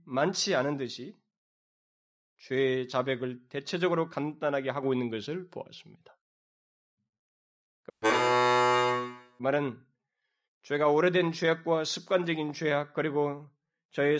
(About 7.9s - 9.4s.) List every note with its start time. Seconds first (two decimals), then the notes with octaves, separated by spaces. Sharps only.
8.04 A2
8.11 B2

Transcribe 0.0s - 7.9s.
많지 않은 듯이 죄의 자백을 대체적으로 간단하게 하고 있는 것을 보았습니다. 그